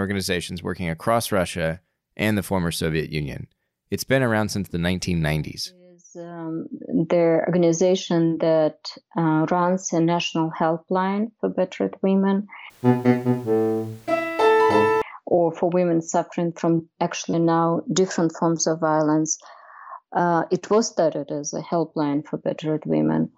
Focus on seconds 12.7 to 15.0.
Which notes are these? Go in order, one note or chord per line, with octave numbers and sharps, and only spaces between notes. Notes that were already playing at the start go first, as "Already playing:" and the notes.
B2
B2
B2
A2
E4 E5
A4 A5
B5
G#2 A4 A5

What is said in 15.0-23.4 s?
or for women suffering from actually now different forms of violence. Uh, it was started as a helpline for battered women.